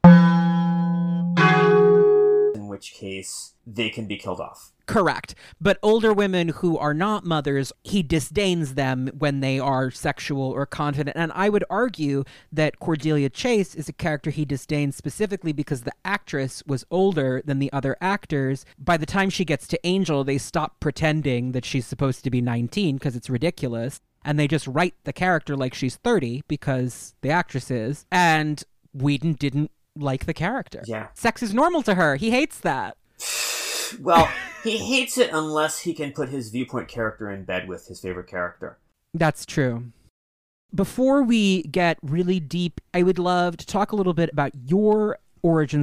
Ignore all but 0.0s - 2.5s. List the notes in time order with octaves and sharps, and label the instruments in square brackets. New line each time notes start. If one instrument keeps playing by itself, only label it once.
[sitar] E3 [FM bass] F3
[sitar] D#3 F#4 G#4